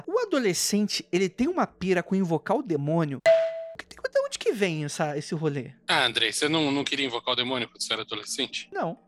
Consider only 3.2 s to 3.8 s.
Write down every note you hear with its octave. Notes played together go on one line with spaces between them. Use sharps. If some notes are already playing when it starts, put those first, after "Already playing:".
E5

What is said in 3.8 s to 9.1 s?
Que, de onde que vem essa, esse rolê? Ah, Andrei, você não, não queria invocar o demônio quando você era adolescente? Não.